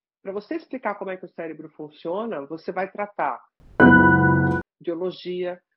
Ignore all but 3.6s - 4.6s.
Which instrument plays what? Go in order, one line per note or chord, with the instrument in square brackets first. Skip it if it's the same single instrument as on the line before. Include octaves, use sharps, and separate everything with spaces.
[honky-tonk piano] F#1 C#2 B3 B5 F#6